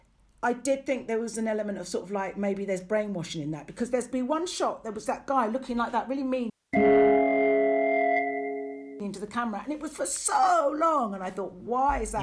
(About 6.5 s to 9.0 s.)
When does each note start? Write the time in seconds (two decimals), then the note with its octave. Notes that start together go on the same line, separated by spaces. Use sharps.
6.73 G#3 C#4 E5 F5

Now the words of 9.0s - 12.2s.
into the camera and it was for so long and I thought why is that